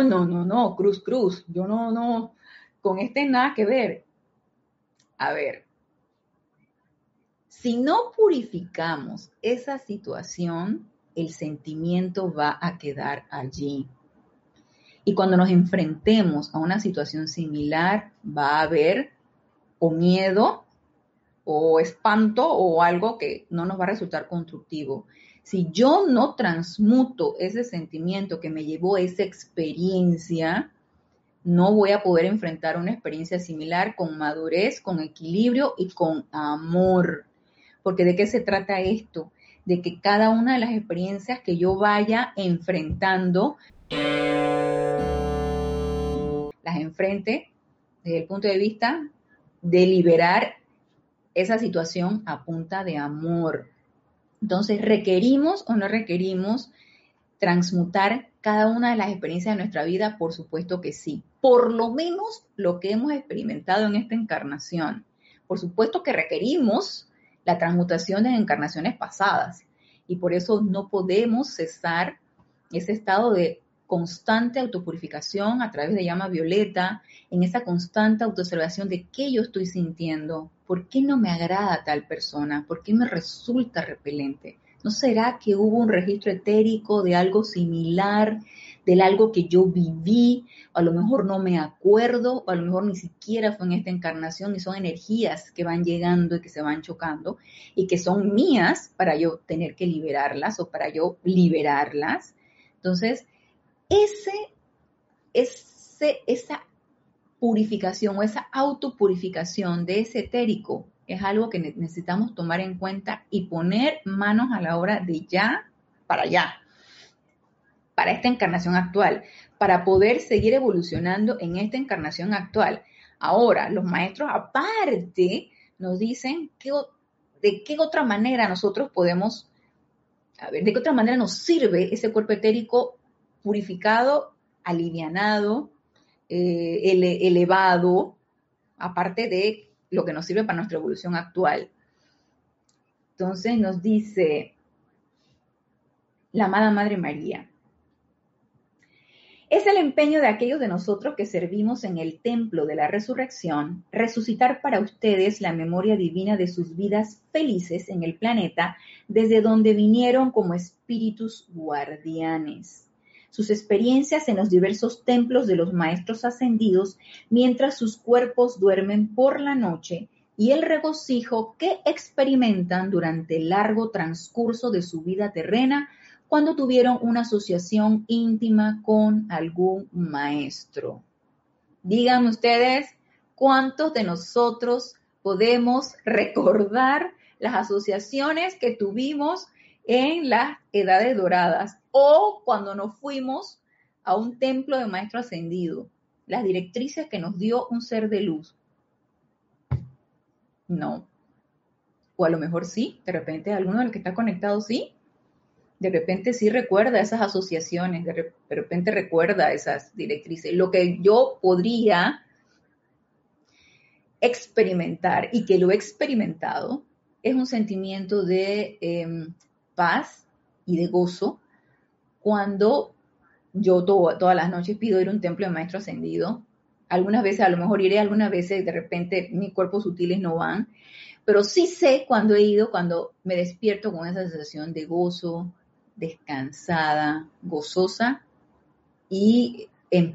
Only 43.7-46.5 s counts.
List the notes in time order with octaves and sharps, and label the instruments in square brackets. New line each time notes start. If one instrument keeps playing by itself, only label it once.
[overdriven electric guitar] D3 [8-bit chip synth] B4 C#5
[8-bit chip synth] C#2 F#3 C4